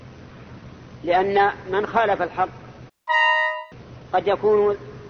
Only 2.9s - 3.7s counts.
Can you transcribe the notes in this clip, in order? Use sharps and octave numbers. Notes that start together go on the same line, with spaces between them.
D#5 A#5 B5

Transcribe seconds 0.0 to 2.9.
لأن من خالف الحق